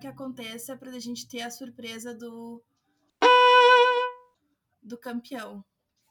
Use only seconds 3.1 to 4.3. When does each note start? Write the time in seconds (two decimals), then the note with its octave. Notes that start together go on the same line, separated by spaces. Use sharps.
3.22 B4